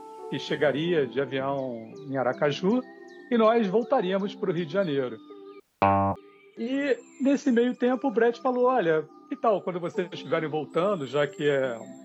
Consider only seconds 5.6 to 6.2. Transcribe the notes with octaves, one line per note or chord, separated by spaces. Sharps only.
G2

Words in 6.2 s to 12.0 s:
E nesse meio tempo o Brett falou: Olha, que tal quando vocês estiverem voltando, já que é,